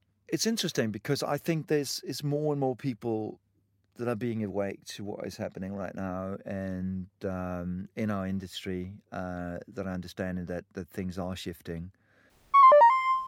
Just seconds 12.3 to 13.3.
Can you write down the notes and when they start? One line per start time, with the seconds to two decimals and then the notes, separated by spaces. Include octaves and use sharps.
12.54 C#6
12.63 C6
12.72 D5
12.81 A#5
12.90 C6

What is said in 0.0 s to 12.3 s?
it's interesting because I think there's it's more and more people that are being awake to what is happening right now and um, in our industry uh, that are understanding that that things are shifting.